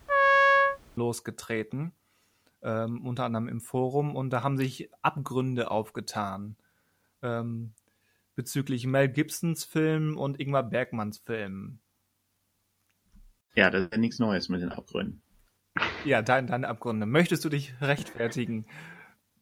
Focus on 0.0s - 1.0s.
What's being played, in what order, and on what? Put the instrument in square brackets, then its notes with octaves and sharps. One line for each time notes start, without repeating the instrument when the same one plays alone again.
[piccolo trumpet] C#5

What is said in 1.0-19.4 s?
losgetreten, ähm, unter anderem im Forum, und da haben sich Abgründe aufgetan ähm, bezüglich Mel Gibsons Film und Ingmar Bergmanns Film. Ja, das ist ja nichts Neues mit den Abgründen. Ja, dein, deine Abgründe. Möchtest du dich rechtfertigen,